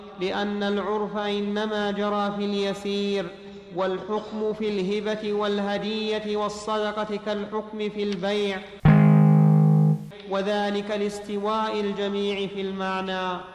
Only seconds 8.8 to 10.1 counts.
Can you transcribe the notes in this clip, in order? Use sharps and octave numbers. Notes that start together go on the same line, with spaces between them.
D#3 G#3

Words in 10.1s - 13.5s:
وذلك لاستواء الجميع في المعنى.